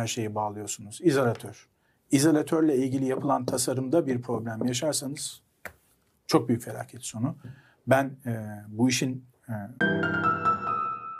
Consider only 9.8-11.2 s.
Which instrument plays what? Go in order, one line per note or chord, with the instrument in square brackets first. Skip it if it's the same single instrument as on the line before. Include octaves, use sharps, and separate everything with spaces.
[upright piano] G2 E3 G3 G6
F6
F6
E6
E6
D#6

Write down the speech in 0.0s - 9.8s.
her şeyi bağlıyorsunuz. İzolatör. İzolatörle ilgili yapılan tasarımda bir problem yaşarsanız çok büyük felaket sonu. Ben e, bu işin e,